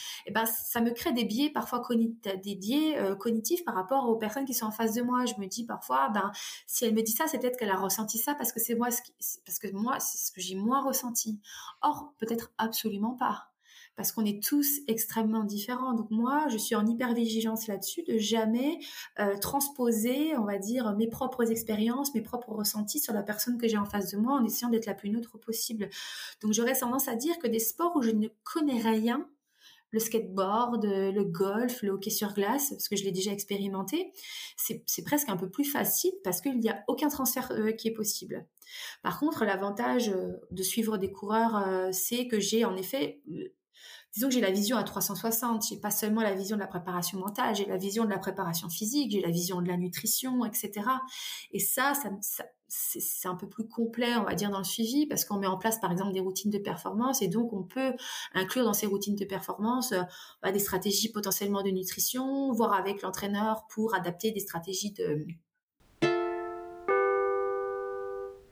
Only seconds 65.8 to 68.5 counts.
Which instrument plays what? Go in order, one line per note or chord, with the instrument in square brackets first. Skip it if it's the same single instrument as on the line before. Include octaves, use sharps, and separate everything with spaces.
[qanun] F4 A4 E5
[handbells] G4 B4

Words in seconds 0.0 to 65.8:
eh ben ça me crée des biais parfois des biais euh, cognitifs par rapport aux personnes qui sont en face de moi. Je me dis parfois, ben si elle me dit ça, c'est peut-être qu'elle a ressenti ça parce que c'est moi, ce parce que moi, c'est ce que j'ai moi ressenti. Or peut-être absolument pas parce qu'on est tous extrêmement différents. Donc moi, je suis en hypervigilance là-dessus, de jamais euh, transposer, on va dire, mes propres expériences, mes propres ressentis sur la personne que j'ai en face de moi, en essayant d'être la plus neutre possible. Donc j'aurais tendance à dire que des sports où je ne connais rien, le skateboard, le golf, le hockey sur glace, parce que je l'ai déjà expérimenté, c'est presque un peu plus facile parce qu'il n'y a aucun transfert euh, qui est possible. Par contre, l'avantage euh, de suivre des coureurs, c'est que j'ai en effet disons que j'ai la vision à 360. J'ai pas seulement la vision de la préparation mentale, j'ai la vision de la préparation physique, j'ai la vision de la nutrition, etc. Et ça, ça, c'est un peu plus complet, on va dire, dans le suivi, parce qu'on met en place, par exemple, des routines de performance, et donc on peut inclure dans ces routines de performance euh, bah, des stratégies potentiellement de nutrition, voir avec l'entraîneur pour adapter des stratégies de